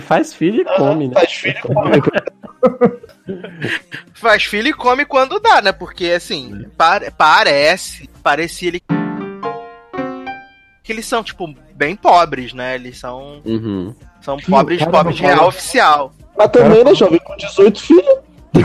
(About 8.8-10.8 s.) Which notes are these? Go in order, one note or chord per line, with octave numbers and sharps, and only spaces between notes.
D3 F3 G3 A3
G3 G4
A#4 F5 G#5 C6
C4 F#4
G5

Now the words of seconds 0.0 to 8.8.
faz filho e come, né? Faz filho e come. Faz filho e come quando dá, né? Porque assim, par- parece. Parecia ali